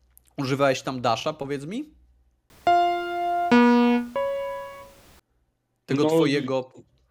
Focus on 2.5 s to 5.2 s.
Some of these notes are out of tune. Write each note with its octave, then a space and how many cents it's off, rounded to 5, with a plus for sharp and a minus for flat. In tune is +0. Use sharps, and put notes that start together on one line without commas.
F4 +0 F5 +0
B3 -45 A5 +0
C#5 +0 B5 +0